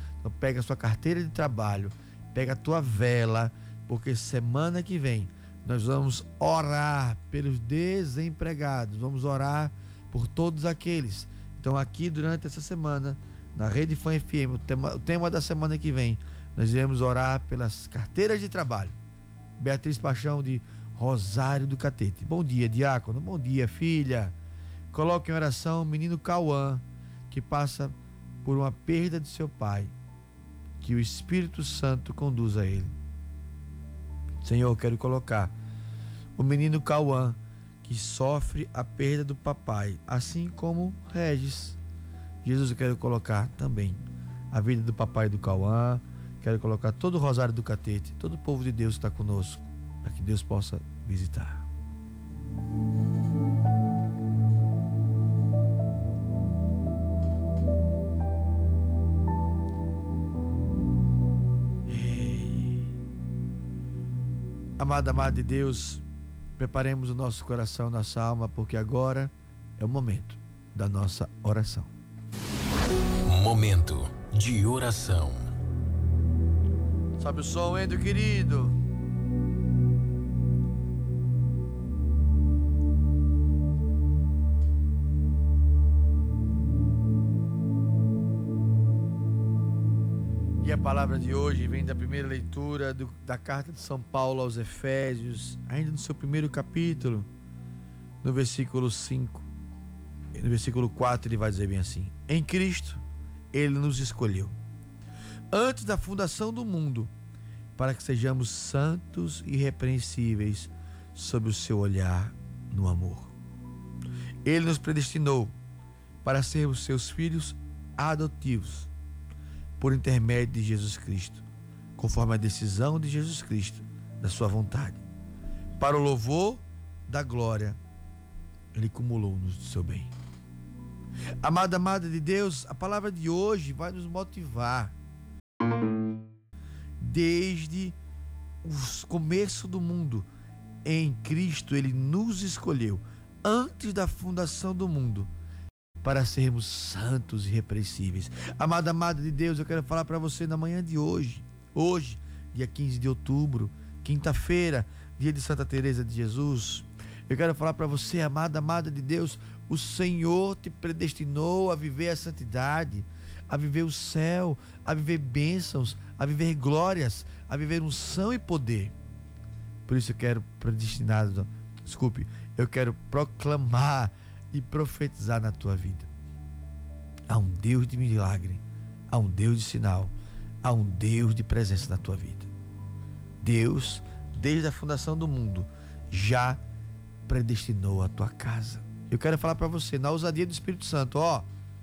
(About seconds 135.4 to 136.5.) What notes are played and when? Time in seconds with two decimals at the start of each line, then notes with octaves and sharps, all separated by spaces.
135.60 A#2
135.71 A#3
135.82 A2